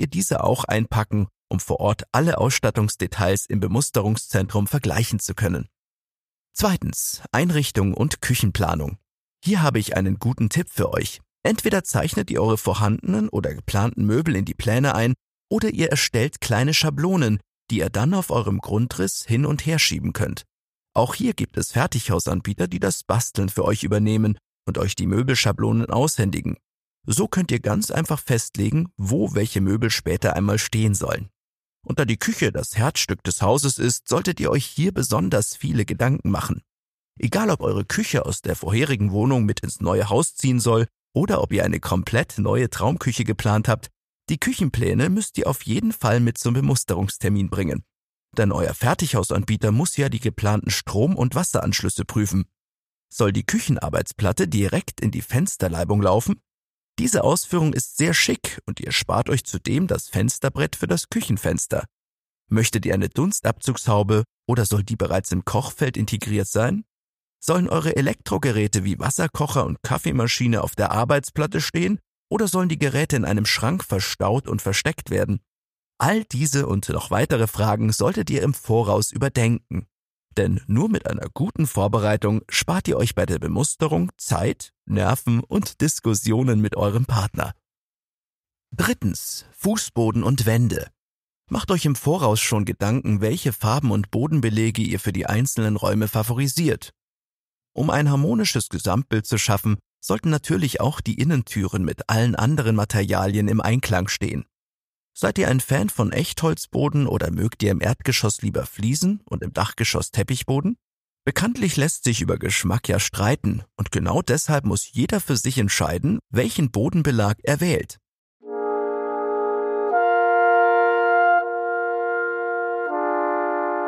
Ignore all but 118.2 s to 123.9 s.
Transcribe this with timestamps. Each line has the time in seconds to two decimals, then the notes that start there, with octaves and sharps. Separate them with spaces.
118.42 A#3 D4 G#4
119.91 F4 A#4 F5
121.39 F4 A#4 F5
122.87 D4 F4 G#4